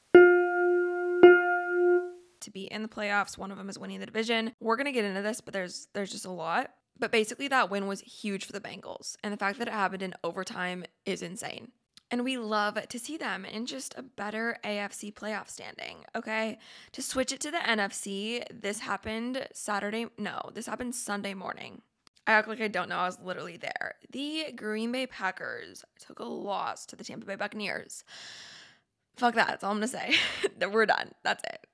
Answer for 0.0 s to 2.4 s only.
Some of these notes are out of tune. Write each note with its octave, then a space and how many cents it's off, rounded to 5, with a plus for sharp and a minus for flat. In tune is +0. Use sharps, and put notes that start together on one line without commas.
F4 +25
F4 +25